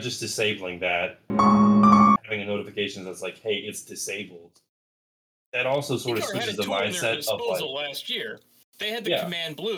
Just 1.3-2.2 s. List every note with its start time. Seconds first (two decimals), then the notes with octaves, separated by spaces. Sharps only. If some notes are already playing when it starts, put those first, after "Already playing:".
Already playing: A2 G#3 C#4 F#4
1.39 C#6
1.83 D6
1.92 C#6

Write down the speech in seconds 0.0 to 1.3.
just disabling that,